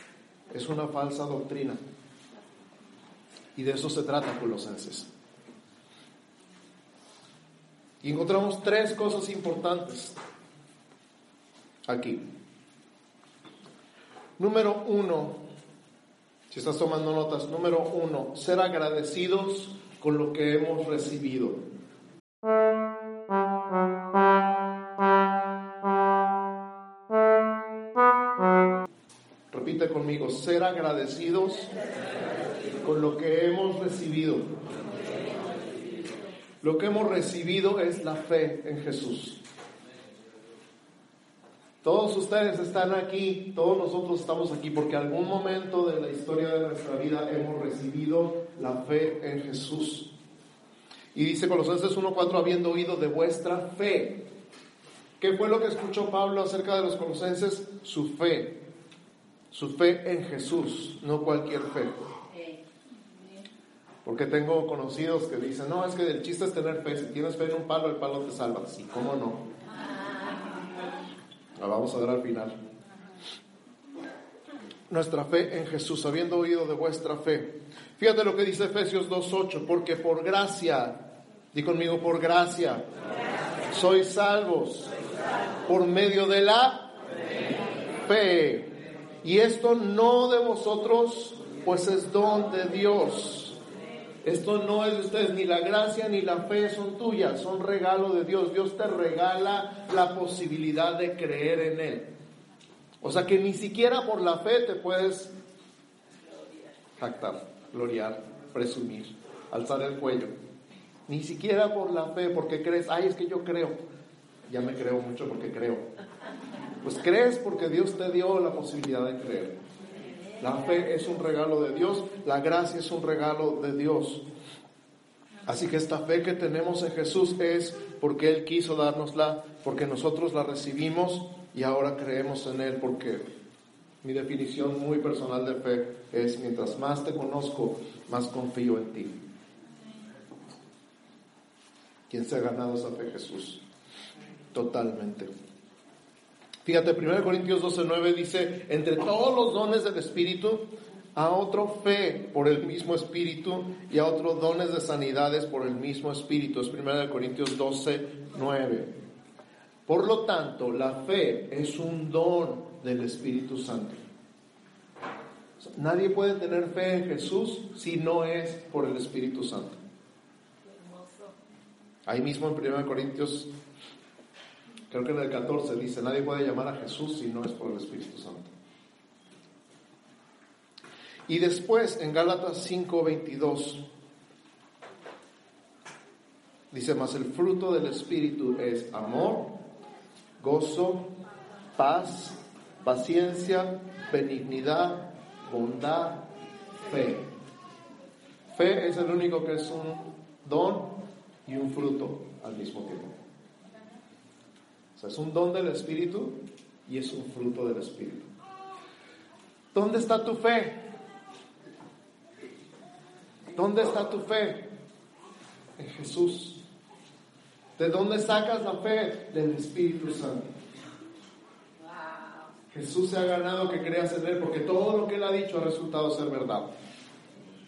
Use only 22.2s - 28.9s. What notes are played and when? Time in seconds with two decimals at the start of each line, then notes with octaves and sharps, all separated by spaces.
22.44 A3
23.30 G3
23.71 F#3
24.14 G3
24.99 G3
25.84 G3
27.11 A3
27.97 B3
28.40 F#3